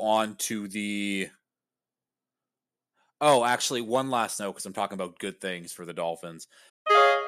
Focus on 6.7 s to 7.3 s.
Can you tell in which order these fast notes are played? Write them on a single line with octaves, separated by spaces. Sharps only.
D#5 G#4 F5 C#5